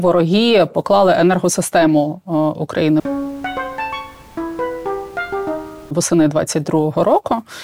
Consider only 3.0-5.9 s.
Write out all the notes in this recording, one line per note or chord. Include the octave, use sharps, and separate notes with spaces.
C#4
F#5
C5
A5
C#6
E4
B4
G4
F5
G4
D#4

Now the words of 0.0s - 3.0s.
вороги поклали енергосистему е, України